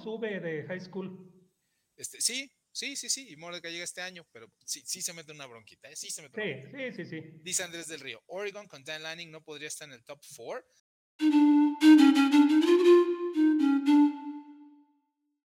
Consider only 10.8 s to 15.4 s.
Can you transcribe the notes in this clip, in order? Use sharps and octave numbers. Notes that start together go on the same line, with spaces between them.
D#4
D4
D#4
C#4
C#4
D4
D#4
E4
F4
F#4
F4
D#4
C#4
D4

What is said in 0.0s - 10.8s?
Sube de high school. Este, sí, sí, sí, sí, y Mordecai llega este año, pero sí, sí se mete una bronquita, ¿eh? sí se mete sí, sí, sí, sí. Dice Andrés del Río, Oregon con Dan Lanning no podría estar en el top 4,